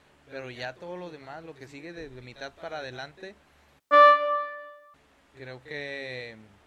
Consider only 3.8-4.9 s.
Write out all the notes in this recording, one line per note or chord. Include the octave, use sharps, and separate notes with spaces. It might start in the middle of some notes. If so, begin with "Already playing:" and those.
D5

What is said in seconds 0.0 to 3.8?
Pero ya todo lo demás, lo que sigue de, de mitad para adelante,